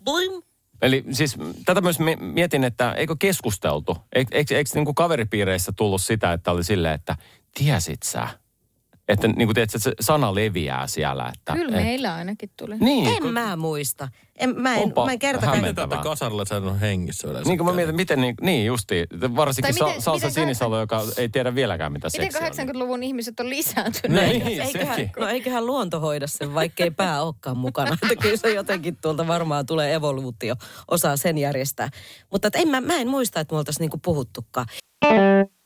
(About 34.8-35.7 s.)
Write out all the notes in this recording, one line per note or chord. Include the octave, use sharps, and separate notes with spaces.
D4
A3
G3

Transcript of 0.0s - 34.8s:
blim. Eli siis tätä myös mi- mietin, että eikö keskusteltu? Eikö, eikö, eikö niin kuin kaveripiireissä tullut sitä, että oli silleen, että tiesit sä? Että niin kuin tiedät, että se sana leviää siellä. Että, Kyllä et, meillä ainakin tuli. Niin, En kun- mä muista. En, mä en, Onpa mä en kerta hämmentävää. Miten tätä kasarilla on hengissä yleensä? Niin kuin mä mietin, miten niin, niin justi, varsinkin Tai sa, miten- Salsa miten Sinisalo, joka ei tiedä vieläkään mitä Miten seksiä on. 80-luvun ihmiset on lisääntyneet? Niin, eiköhän, sekin. no eiköhän luonto hoida sen, vaikkei pää olekaan mukana. Että kyllä se jotenkin tuolta varmaan tulee evoluutio, osaa sen järjestää. Mutta en mä, mä en muista, että me oltaisiin niinku puhuttukaan.